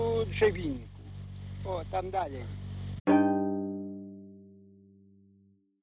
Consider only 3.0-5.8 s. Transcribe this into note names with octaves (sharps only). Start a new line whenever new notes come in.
G2 D#4 G5